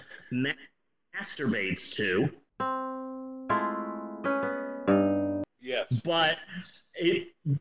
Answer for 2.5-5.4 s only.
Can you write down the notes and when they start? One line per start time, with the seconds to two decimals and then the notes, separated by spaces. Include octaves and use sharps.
2.60 C4
3.49 G#3 A3 E4 F4
4.24 C#4 B4 D#5
4.43 B3
4.88 G2 D#4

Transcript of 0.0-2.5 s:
ma- masturbates to.